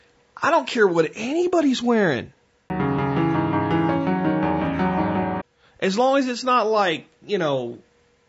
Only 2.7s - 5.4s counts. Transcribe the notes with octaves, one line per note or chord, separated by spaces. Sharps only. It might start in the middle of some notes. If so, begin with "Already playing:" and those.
Already playing: D#2 F#3
C#3
C#3
E3
G#2
G#2
E3
C#4
F#3
D#3
E2
A1
F#3
G#2
F#3